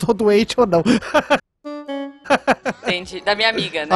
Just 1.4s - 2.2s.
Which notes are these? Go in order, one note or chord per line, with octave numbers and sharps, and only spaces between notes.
D4
C#4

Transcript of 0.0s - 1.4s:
tô doente ou não.